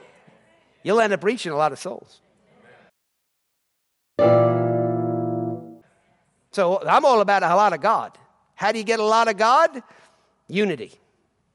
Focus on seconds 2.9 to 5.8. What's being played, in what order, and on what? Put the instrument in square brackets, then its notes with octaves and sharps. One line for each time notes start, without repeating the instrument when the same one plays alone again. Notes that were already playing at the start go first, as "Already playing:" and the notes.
[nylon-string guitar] A#2 E3 G3 D5